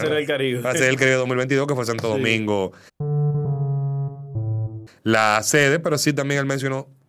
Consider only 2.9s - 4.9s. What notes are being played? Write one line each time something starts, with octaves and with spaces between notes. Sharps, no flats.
D3
D3
C#3
A2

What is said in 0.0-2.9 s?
Serie del Caribe. La Serie del Caribe 2022, que fue Santo Domingo